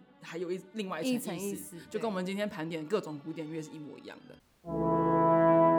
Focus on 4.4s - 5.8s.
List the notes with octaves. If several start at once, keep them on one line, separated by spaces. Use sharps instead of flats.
C#2 B2 E3 A3 E4
B1 B2 G#3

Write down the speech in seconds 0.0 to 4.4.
还有一另外一层意思，就跟我们今天盘点各种古典乐是一模一样的。